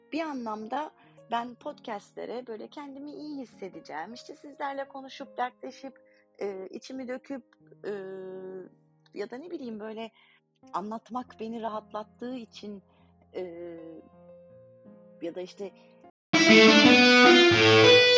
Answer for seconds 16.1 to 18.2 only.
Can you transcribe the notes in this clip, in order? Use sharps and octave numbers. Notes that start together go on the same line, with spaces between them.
E4
A3
D4
B3
F4
A2
B4